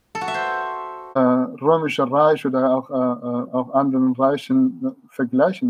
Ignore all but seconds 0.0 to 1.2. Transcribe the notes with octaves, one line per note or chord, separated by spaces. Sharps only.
A4
F#4
E5
C5